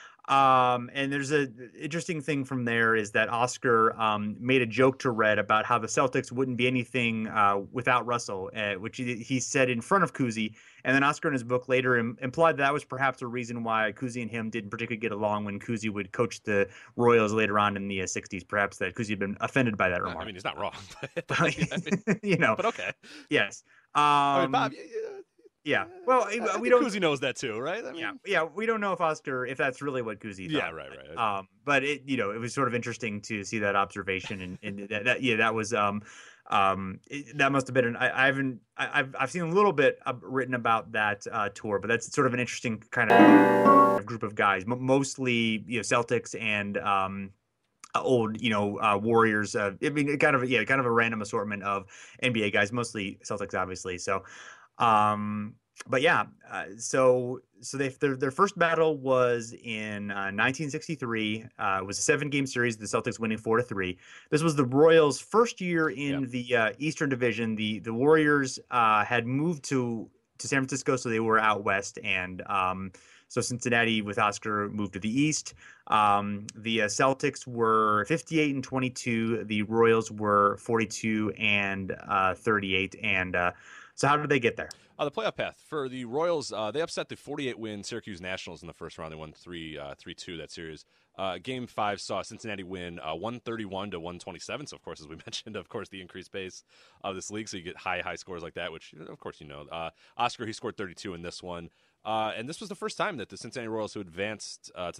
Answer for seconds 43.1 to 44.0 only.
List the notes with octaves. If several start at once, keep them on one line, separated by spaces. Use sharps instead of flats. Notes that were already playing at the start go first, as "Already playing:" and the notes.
Already playing: B2 G3 A#3
D#4
D4
C#4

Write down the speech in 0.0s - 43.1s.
Um, and there's a interesting thing from there is that Oscar um, made a joke to Red about how the Celtics wouldn't be anything uh, without Russell, uh, which he, he said in front of Cousy. And then Oscar in his book later Im- implied that, that was perhaps a reason why Cousy and him didn't particularly get along when Cousy would coach the Royals later on in the uh, 60s. Perhaps that Cousy had been offended by that remark. I mean, he's not wrong, but, you know, but okay. Yes. Um, I mean, Bob, yeah. Well, I we don't. Cousy knows that too, right? I mean, Yeah, yeah, we don't know if Oscar if that's really what Cousy Yeah, right, right. Um, but it you know it was sort of interesting to see that observation and, and that, that yeah that was um um it, that must have been an I, I haven't I, I've I've seen a little bit uh, written about that uh, tour, but that's sort of an interesting kind